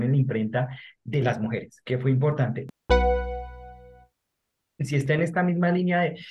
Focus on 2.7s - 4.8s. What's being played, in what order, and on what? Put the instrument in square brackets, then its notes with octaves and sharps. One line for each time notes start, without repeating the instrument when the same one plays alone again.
[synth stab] B1 B4 F#5